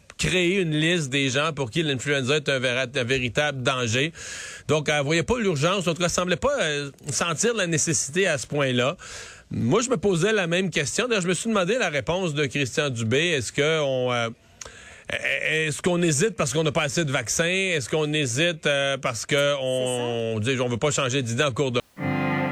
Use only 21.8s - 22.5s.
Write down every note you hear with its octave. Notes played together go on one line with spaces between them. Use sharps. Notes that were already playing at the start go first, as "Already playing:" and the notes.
G2 D3 F3 C4